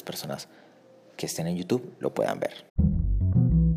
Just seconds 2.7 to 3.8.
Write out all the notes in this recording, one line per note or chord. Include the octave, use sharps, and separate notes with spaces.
D#2 D#3 F3 G3
D1 A1 E2
G1
F#2
B2 F3 G3 B3
B1 E3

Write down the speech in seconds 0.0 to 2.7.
personas que estén en YouTube lo puedan ver,